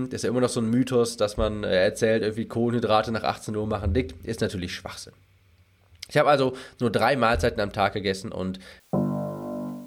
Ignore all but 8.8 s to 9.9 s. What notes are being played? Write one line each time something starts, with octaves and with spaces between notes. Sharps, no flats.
G1